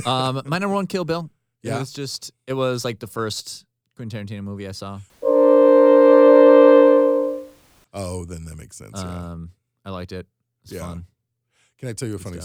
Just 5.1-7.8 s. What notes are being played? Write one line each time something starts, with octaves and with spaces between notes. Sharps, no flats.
D4 A#4 C5 D5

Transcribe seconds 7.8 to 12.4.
Oh, then that makes sense. yeah. Um, I liked it. It's Yeah. fun. Can I tell you a funny stuff.